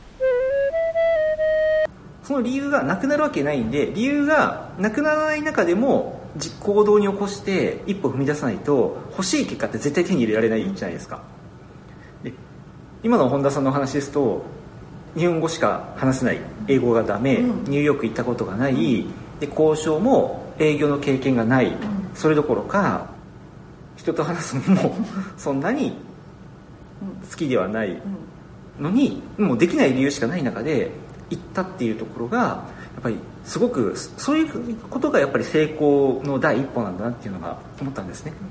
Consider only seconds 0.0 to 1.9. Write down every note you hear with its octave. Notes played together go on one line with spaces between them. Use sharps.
C5
B4
C5
C#5
E5
E5
D#5
D#5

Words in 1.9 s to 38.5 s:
その理由がなくなるわけないんで理由がなくならない中でも行動に起こして一歩踏み出さないと欲しい結果って絶対手に入れられないじゃないですか。で今の本田さんの話ですと日本語しか話せない。英語がダメ、うん、ニューヨーク行ったことがない、うん、で交渉も営業の経験がない、うん、それどころか人と話すのもそんなに好きではないのにもうできない理由しかない中で行ったっていうところがやっぱりすごくそういうことがやっぱり成功の第一歩なんだなっていうのが思ったんですね。